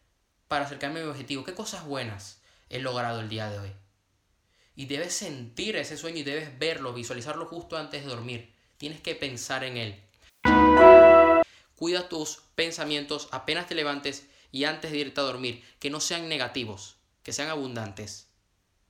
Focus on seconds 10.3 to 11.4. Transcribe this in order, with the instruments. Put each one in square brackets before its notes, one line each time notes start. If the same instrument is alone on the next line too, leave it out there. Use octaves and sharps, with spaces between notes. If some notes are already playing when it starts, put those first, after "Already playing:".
[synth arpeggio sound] D2 B3 D#4 [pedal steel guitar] B4
[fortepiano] E4 F#4 B5 [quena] E5